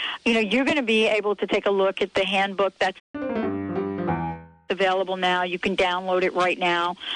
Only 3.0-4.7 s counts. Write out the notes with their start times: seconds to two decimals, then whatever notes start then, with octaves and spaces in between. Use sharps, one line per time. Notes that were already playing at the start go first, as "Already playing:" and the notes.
3.14 D4
3.22 C4
3.29 A#3
3.35 A3
3.43 G2 G3
3.69 F3
3.75 G2 G3
3.98 F3
4.08 E2 E3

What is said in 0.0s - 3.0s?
You know, you're going to be able to take a look at the handbook that's